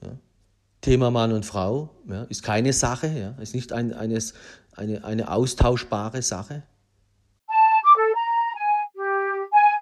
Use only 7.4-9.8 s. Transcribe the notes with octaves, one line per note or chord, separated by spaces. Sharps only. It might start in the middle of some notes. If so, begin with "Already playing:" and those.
A5
D6
A4
A#5
G#5
G4
G#5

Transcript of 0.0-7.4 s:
Thema Mann und Frau, ja, ist keine Sache, ja, ist nicht ein, eines, eine, eine austauschbare Sache.